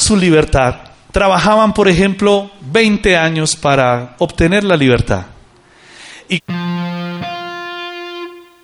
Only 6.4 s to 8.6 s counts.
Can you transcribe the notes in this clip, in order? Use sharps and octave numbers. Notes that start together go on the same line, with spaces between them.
F3
F4